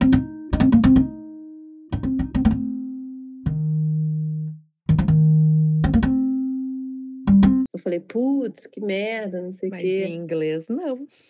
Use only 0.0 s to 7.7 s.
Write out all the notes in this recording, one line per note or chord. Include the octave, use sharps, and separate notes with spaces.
C4
D#4
D#4
C4
A#3
C4
D#4
D#4
C4
D#4
C4
A#3
C4
D#3
D#3
F3
D#3
C4
A#3
C4
G3
C4